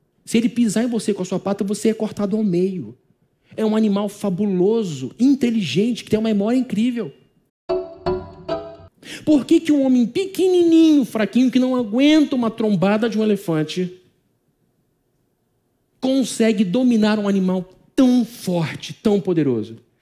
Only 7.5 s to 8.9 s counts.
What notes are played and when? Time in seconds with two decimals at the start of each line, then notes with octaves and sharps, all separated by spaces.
7.69 D4 E4 F#4
8.06 D4 F#4 F5 G#5 A5 B5
8.49 D#4 G#4 B4 E5 G5 D#6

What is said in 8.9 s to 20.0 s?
Por que, que um homem pequenininho, fraquinho, que não aguenta uma trombada de um elefante, consegue dominar um animal tão forte, tão poderoso?